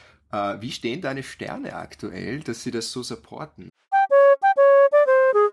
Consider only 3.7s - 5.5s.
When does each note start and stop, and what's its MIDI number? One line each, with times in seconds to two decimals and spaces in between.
3.92 4.04 79
4.10 4.33 73
4.43 4.51 79
4.57 4.86 73
4.92 5.06 74
5.07 5.33 72
5.34 5.45 68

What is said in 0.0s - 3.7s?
Äh, wie stehen deine Sterne aktuell, dass sie das so supporten?